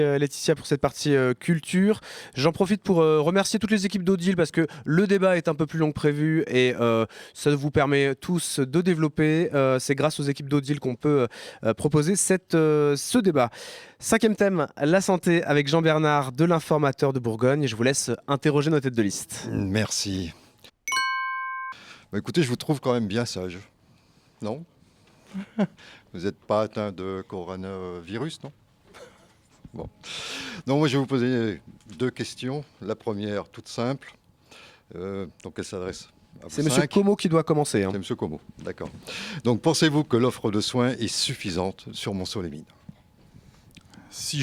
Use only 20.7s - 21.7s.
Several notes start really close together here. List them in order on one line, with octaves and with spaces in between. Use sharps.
C#7 C6 G6